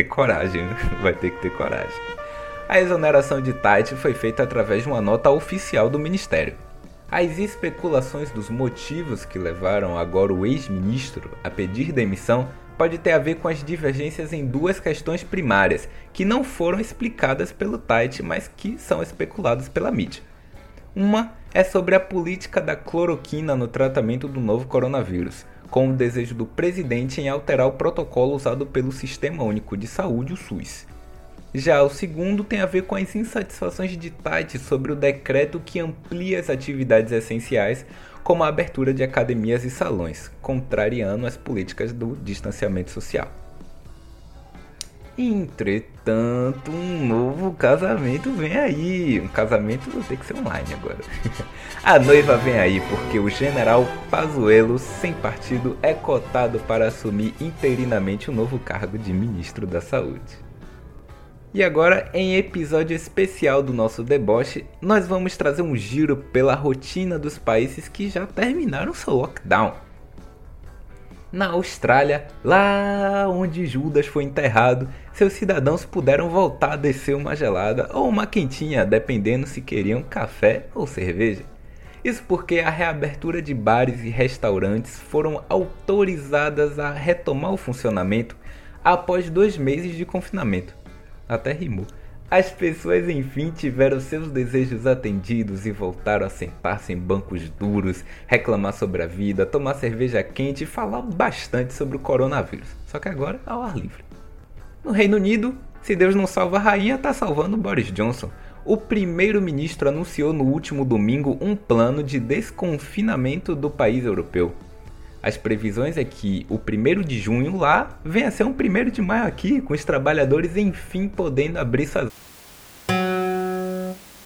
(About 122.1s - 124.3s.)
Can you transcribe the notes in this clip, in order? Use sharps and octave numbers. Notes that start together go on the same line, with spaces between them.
F#3